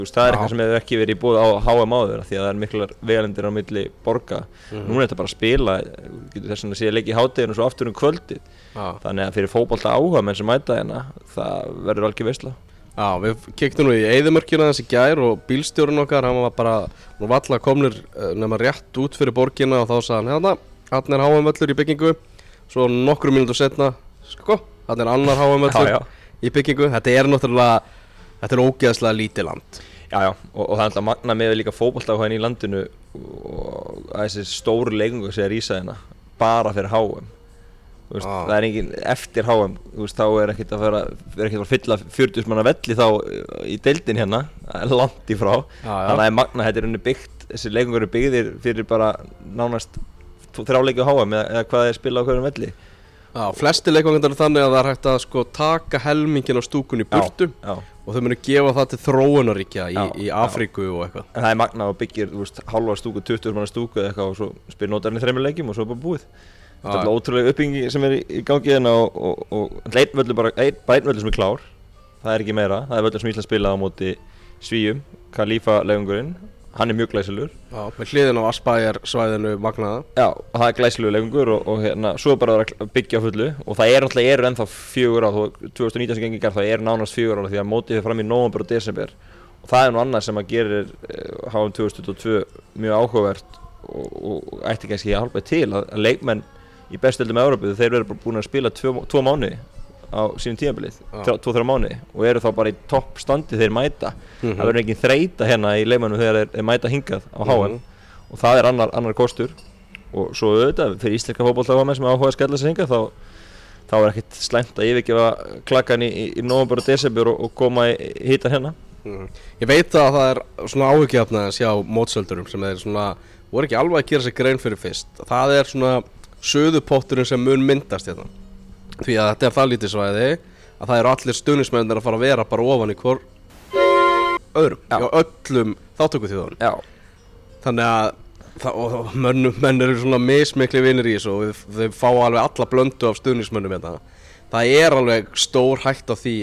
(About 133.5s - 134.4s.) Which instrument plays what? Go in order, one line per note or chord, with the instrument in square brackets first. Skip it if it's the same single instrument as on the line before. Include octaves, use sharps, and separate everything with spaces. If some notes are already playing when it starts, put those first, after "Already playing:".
[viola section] F4 A#4 [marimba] G4 C#5 [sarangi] C6